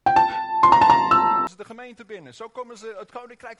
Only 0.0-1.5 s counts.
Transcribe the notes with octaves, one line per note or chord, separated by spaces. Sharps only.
G5
A5
C6
A#5
A5
A#5
E6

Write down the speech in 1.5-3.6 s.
ze de gemeente binnen. Zo komen ze het koninkrijk